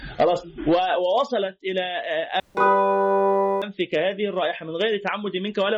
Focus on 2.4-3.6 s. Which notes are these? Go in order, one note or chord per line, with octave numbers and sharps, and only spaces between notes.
G3 G4 B4 D#6